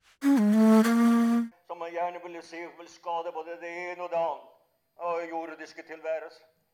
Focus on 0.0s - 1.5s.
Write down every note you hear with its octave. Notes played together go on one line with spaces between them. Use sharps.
C#4
G#3
A3
A#3